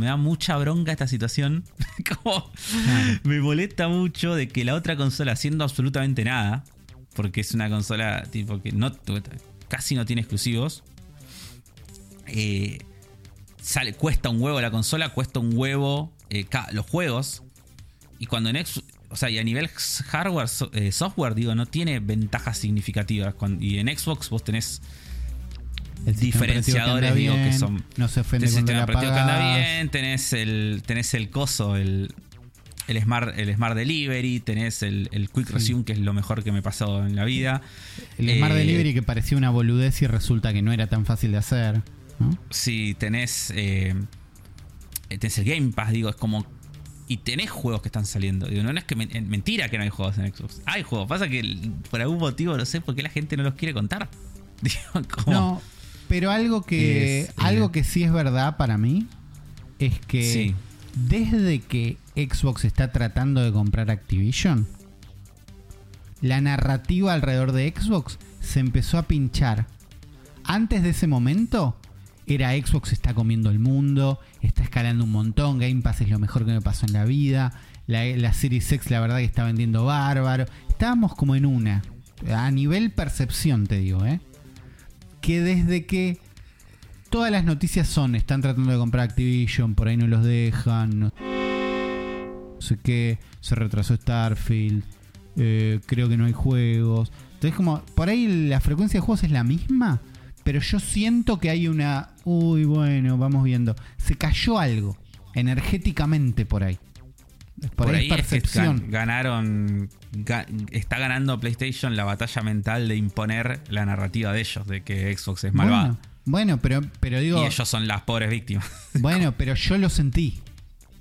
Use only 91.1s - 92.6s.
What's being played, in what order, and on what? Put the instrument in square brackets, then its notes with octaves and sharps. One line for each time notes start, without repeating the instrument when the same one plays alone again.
[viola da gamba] G#3 C4 F#4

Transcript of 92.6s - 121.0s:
sé qué, se retrasó Starfield, eh, creo que no hay juegos. Entonces como, por ahí la frecuencia de juegos es la misma, pero yo siento que hay una, uy, bueno, vamos viendo, se cayó algo energéticamente por ahí. Por, por ahí, ahí es es que percepción. gan- ganaron. ga- está ganando PlayStation la batalla mental de imponer la narrativa de ellos, de que Xbox es malvado. bueno, bueno, pero, pero digo, y ellos son las pobres víctimas. bueno, pero yo lo sentí.